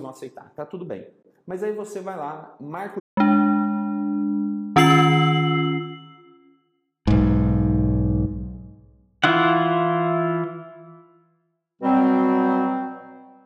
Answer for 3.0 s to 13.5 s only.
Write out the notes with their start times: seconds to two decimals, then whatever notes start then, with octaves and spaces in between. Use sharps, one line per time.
3.17 G#3 D4
4.76 D#3 C#4 F4 E6 C7 F#7
7.07 B1 G#2
9.24 E3 E4 F4 F#5
11.82 B2 F#3 G3 C4